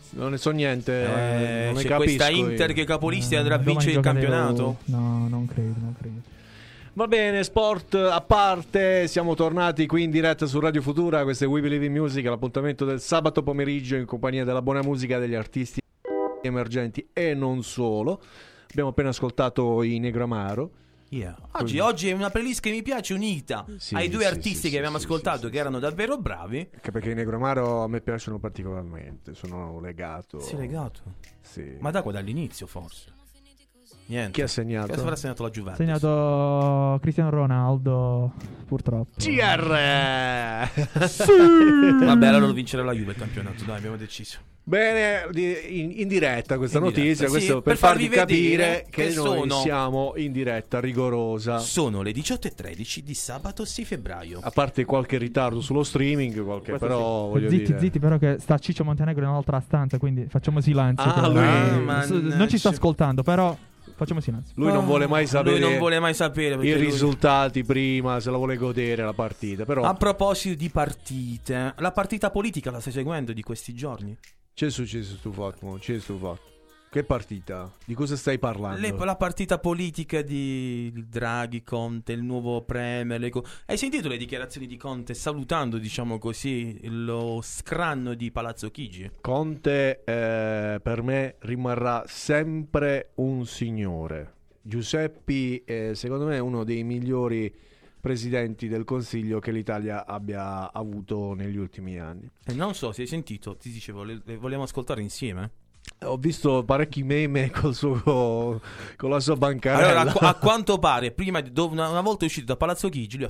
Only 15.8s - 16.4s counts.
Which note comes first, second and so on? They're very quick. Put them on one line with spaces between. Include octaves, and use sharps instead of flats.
B4 G4 D#4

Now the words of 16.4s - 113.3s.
emergenti e non solo. Abbiamo appena ascoltato i Negramaro. Yeah. Oggi, oggi è una playlist che mi piace unita Sì, ai due sì, artisti sì, che abbiamo ascoltato che erano davvero bravi. Anche perché i Negromaro a me piacciono particolarmente, sono legato. Sei legato? Sì. Ma da qua dall'inizio forse. Niente. Chi ha segnato? Chi avrà segnato la Juventus? Segnato Cristiano Ronaldo, purtroppo. CR! Vabbè, allora lo vincerà la Juve il campionato, dai, abbiamo deciso. Bene, in, in diretta questa In notizia, diretta, questo sì, per, per farvi farvi capire che, che noi sono- siamo in diretta rigorosa. Sono le 18.13 di sabato 6 febbraio. A parte qualche ritardo sullo streaming, qualche, però sì. voglio zitti, dire... zitti, però che sta Ciccio Montenegro in un'altra stanza, quindi facciamo silenzio. Ah, lui- mannaggia. non ci sta ascoltando, però facciamo silenzio. Lui non vuole mai sapere Lui non vuole mai sapere i lui- risultati prima, se la vuole godere la partita. Però A proposito di partite, la partita politica la stai seguendo di questi giorni? c'è successo sto fatto, mo, c'è sto fatto. Che partita? Di cosa stai parlando? Le- la partita politica di Draghi, Conte, il nuovo Premier. co- Hai sentito le dichiarazioni di Conte salutando, diciamo così, lo scranno di Palazzo Chigi? Conte eh, per me rimarrà sempre un signore. Giuseppi eh, secondo me è uno dei migliori presidenti del Consiglio che l'Italia abbia avuto negli ultimi anni. E non so se hai sentito, ti dicevo, le, le vogliamo ascoltare insieme? Ho visto parecchi meme col suo, con la sua bancarella. Allora, a, a quanto pare, prima una, una volta uscito da Palazzo Chigi, lui ha